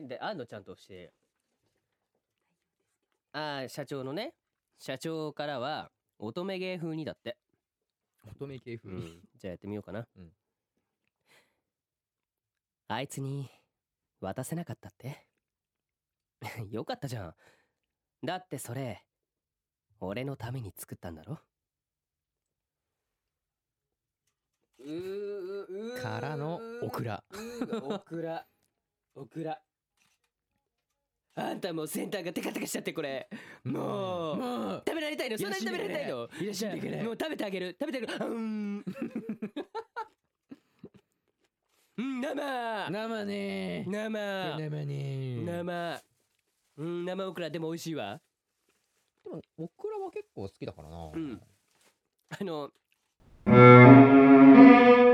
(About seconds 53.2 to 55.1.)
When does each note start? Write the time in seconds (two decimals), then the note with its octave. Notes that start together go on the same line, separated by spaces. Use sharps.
53.49 B2
53.85 C#3
54.55 B3